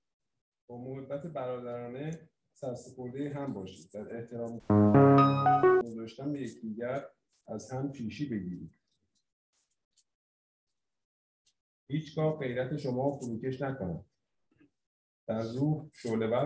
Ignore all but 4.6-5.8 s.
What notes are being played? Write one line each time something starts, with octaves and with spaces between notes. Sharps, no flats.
G#2
C#3
D#6
F#5
F#4